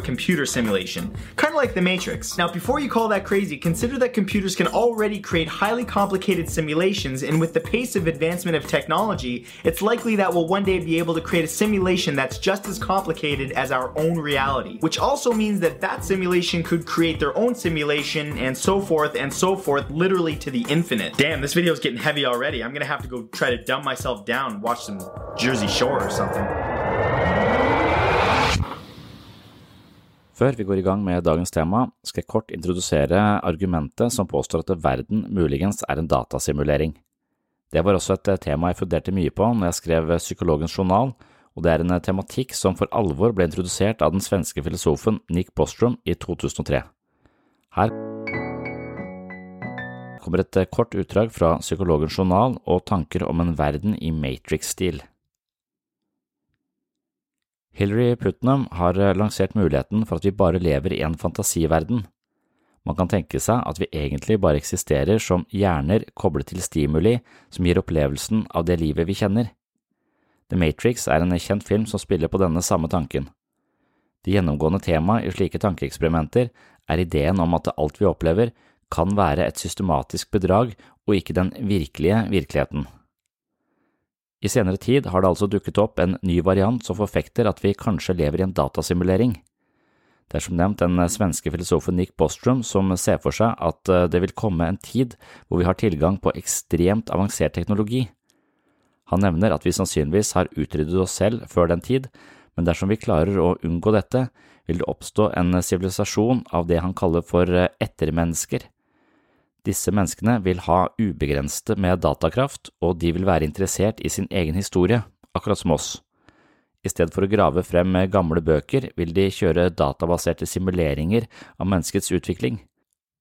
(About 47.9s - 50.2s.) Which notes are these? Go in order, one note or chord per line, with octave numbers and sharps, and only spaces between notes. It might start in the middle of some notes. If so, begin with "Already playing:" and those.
Already playing: A2 A3 C#4
C#7
E2 B2 A3 C#4 B6
C#7
F#2 F#3 C#4 B6
B6
B2 F#3 B3 B6
A6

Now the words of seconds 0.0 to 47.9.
computer simulation, kind of like the Matrix. Now, before you call that crazy, consider that computers can already create highly complicated simulations, and with the pace of advancement of technology, it's likely that we'll one day be able to create a simulation that's just as complicated as our own reality, which also means that that simulation could create their own simulation and so forth and so forth, literally to the infinite. Damn, this video is getting heavy already. I'm gonna have to go try to dumb myself down and watch some Jersey Shore or something. Før vi går i gang med dagens tema, skal jeg kort introdusere argumentet som påstår at verden muligens er en datasimulering. Det var også et tema jeg funderte mye på når jeg skrev Psykologens journal, og det er en tematikk som for alvor ble introdusert av den svenske filosofen Nick Bostrom i 2003. Her